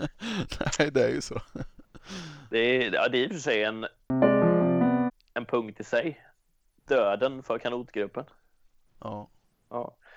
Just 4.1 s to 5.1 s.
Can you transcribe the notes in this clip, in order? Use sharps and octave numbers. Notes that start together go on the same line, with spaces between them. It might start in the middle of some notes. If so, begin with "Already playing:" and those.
Already playing: C3
G#3 D5
F3
C3
B3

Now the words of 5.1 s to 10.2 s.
en punkt i sig. Döden för kanotgruppen. Ja, Ja.